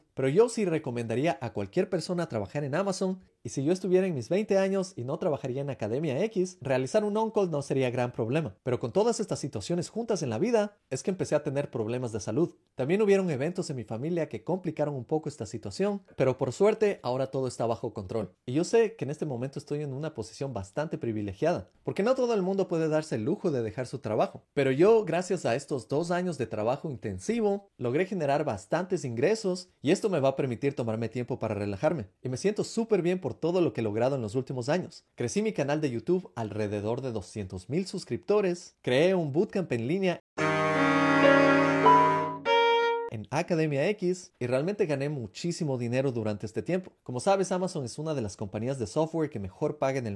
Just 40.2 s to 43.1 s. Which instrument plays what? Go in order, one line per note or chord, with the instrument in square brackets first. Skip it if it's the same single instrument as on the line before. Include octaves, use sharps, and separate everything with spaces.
[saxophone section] G2 D#3
[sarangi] C#4
[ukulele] F4 C#5 D5
A4 B5
[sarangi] A#4 [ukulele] C#5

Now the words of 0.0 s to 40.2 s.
Pero yo sí recomendaría a cualquier persona trabajar en Amazon, y si yo estuviera en mis 20 años y no trabajaría en Academia X, realizar un on-call no sería gran problema. Pero con todas estas situaciones juntas en la vida, es que empecé a tener problemas de salud. También hubieron eventos en mi familia que complicaron un poco esta situación, pero por suerte ahora todo está bajo control. Y yo sé que en este momento estoy en una posición bastante privilegiada, porque no todo el mundo puede darse el lujo de dejar su trabajo. Pero yo, gracias a estos dos años de trabajo intensivo, logré generar bastantes ingresos y esto me va a permitir tomarme tiempo para relajarme. Y me siento súper bien por todo lo que he logrado en los últimos años. Crecí mi canal de YouTube alrededor de 200 mil suscriptores, creé un bootcamp en línea